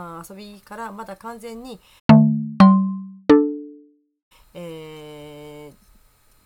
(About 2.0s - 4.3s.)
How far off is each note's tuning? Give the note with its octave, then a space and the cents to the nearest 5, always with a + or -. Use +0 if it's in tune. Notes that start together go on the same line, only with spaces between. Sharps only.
D#3 -30 A3 +0
G3 -35 C6 +0
D4 +0 A4 +0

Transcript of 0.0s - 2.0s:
あ遊びからまだ完全に、